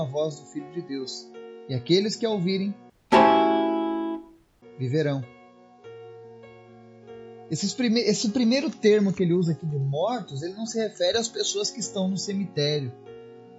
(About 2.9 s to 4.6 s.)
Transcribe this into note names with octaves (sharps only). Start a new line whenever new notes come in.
A3 C#4 E4 F#4 G4 C5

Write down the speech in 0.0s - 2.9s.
a voz do Filho de Deus, e aqueles que a ouvirem